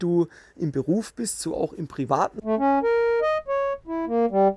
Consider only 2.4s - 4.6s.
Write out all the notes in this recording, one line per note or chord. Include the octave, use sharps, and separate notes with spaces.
A3
C#4
A#4
D#5
C#5
E4
A#3
G3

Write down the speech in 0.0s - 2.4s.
du im Beruf bist, so auch im Privaten